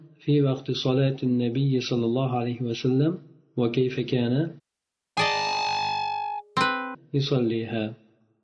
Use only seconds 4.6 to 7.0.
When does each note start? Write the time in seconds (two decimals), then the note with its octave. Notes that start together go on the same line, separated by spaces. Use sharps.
5.17 G#4 D5 D#5 G#5 A5
6.57 C4 B4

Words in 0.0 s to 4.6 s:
fi vaqti solati nabiy sollallohu alayhi vasallam va kayfa kana